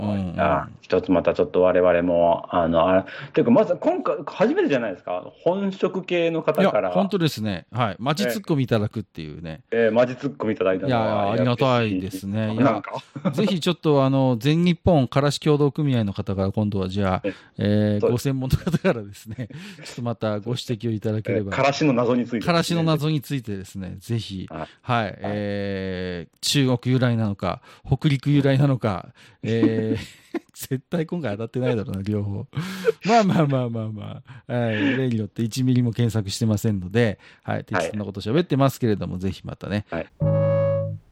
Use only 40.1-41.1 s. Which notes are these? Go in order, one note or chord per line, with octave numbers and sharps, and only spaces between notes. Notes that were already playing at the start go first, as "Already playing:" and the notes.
G#2 D#3 C#5